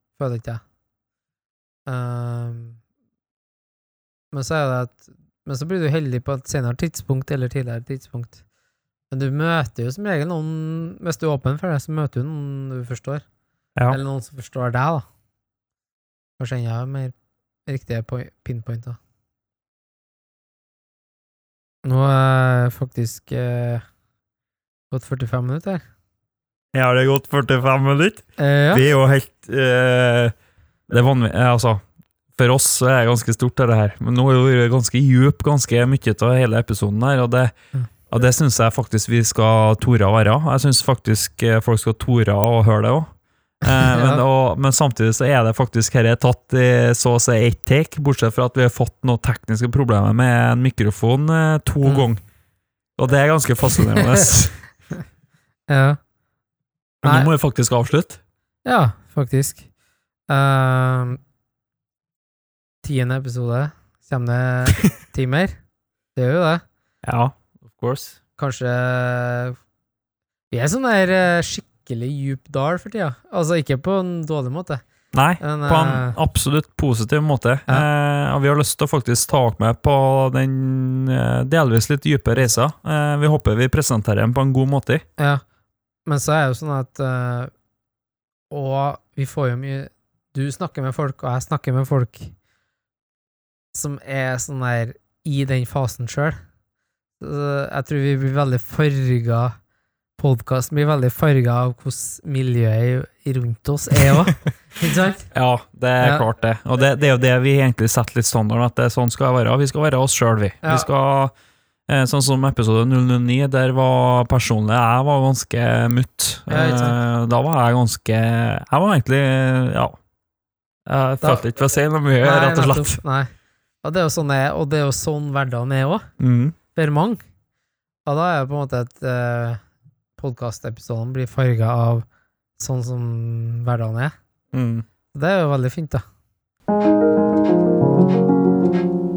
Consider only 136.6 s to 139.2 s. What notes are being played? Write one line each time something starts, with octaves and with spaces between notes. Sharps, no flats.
G#3
D#4
A#4
G#3
D#4
F3
A#3
C#3
F#3
A#3
C#4
F#3
F3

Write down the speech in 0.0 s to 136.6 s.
Føler ikke jeg. Um, men så er det at Men så blir du heldig på et senere tidspunkt eller tidligere tidspunkt. Men du møter jo som regel noen Hvis du er åpen for det, så møter du noen du forstår. Ja. Eller noen som forstår deg, da. Kanskje enda mer riktige pinpointer. Nå er faktisk eh, gått 45 minutter. Jeg har det gått 45 minutter. Eh, ja. Det er jo helt eh, Det er vanlig, eh, altså for oss er det ganske stort, det her. Men nå har det vært ganske djup, ganske mye av hele episoden her, og det, Mm. og det syns jeg faktisk vi skal tore å være. Jeg syns faktisk eh, folk skal tore å høre det òg. Eh, men, Ja. og, men samtidig så er det faktisk her tatt i så å si ett take, bortsett fra at vi har fått noen tekniske problemer med en mikrofon eh, to Mm. ganger. Og det er ganske fascinerende. Ja. Men nå må vi faktisk avslutte. Ja, faktisk. Uh, tiende episode. Kommer det timer? Det gjør jo det. Ja, of course. Kanskje Vi er sånn der eh, skikkelig djup dal for tida. Altså ikke på en dårlig måte. Nei, Men, på en uh, absolutt positiv måte. Eh, og vi har lyst til å faktisk ta dere med på den eh, delvis litt dype reisa. Eh, vi håper vi presenterer den på en god måte. Ja. Men så er det jo sånn at uh, Og vi får jo mye Du snakker med folk, og jeg snakker med folk som er sånn der i den fasen sjøl. Jeg tror vi blir veldig farga Podkasten blir veldig farga av hvordan miljøet rundt oss er òg. Ikke sant? Ja, det er Ja. klart det. Og det, det er jo det vi egentlig setter litt standarden, at det sånn skal det være. Vi skal være oss sjøl, vi. Ja. Vi skal Sånn som episode 009, der var personlig jeg var ganske mutt. Eh, da var jeg ganske Jeg var egentlig Ja. Jeg følte ikke for å si noe mye, Nei, rett og slett. Nei. Og det er jo sånn det er, og det er jo sånn hverdagen er òg, Mm. for mange. Og da er det på en måte at uh, podkastepisodene blir farga av sånn som hverdagen er. Mm. Det er jo veldig fint, da.